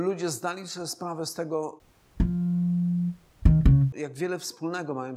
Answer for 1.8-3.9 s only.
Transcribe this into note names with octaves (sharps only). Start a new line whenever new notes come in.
F3
D#3
C#3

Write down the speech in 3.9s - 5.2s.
jak wiele wspólnego mają